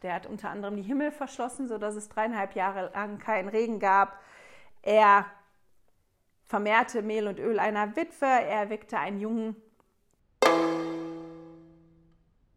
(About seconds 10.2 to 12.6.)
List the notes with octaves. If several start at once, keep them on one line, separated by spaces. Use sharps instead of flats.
E3 C5